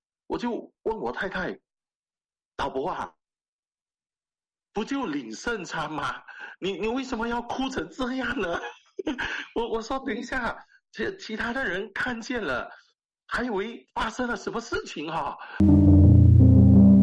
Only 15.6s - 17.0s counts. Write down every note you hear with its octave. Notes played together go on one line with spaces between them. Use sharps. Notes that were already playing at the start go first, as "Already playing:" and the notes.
Already playing: F2 G3 D#4
D3 D4
F2
A#2
A#2
G3 C4
G3
G3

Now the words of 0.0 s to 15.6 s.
我就问我太太，老婆啊，不就领圣餐吗？你你为什么要哭成这样呢？我我说等一下。其其他的人看见了，还以为发生了什么事情哈。